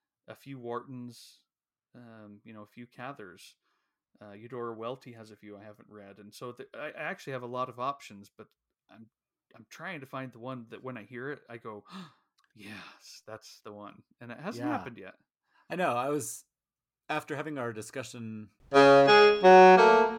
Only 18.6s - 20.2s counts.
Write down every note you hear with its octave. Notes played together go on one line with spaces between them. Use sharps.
C#3
G#3 G#4
F#3
A3 A#3